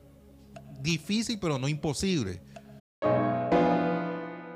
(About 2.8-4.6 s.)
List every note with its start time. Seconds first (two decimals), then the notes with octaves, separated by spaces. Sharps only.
3.02 B1 G#3 D#4 C#5
3.51 E3 F3 B3 D4 F4